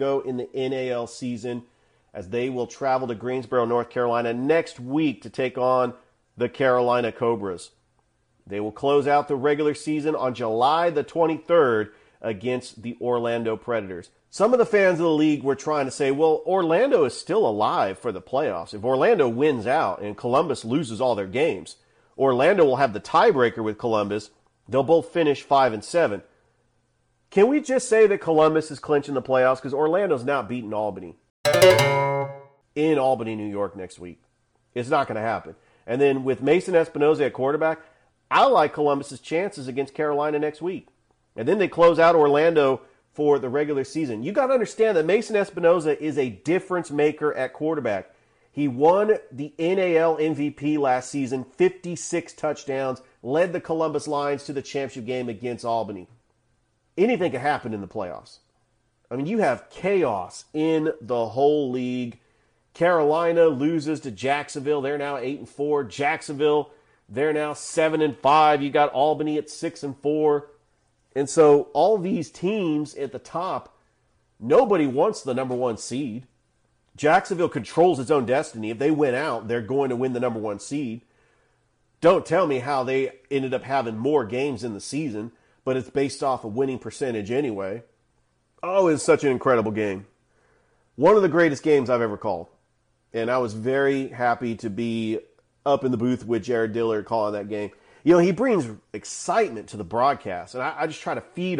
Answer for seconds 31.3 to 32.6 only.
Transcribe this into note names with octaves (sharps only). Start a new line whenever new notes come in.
D3
F3
F#3
A2
C#3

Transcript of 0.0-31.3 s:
go in the NAL season as they will travel to Greensboro, North Carolina next week to take on the Carolina Cobras. They will close out the regular season on July the 23rd against the Orlando Predators. Some of the fans of the league were trying to say, well, Orlando is still alive for the playoffs. If Orlando wins out and Columbus loses all their games, Orlando will have the tiebreaker with Columbus. They'll both finish 5 and 7. Can we just say that Columbus is clinching the playoffs because Orlando's not beating Albany